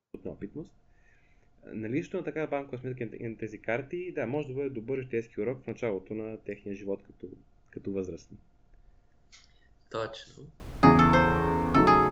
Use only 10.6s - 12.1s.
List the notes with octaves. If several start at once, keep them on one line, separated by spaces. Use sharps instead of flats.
E2 C#3 E3 G#4
A4
C5
C#3 F#3 A3 D#4 A4
G#4